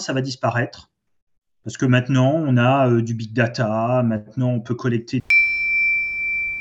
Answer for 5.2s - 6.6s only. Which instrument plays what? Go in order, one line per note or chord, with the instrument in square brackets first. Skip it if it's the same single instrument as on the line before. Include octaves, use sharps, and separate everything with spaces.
[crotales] D7